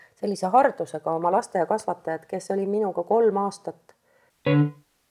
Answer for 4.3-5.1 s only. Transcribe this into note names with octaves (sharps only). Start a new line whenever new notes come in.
D3 B4 C#5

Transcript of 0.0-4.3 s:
sellise hardusega oma lasteaiakasvatajad, kes oli minuga kolm aastat,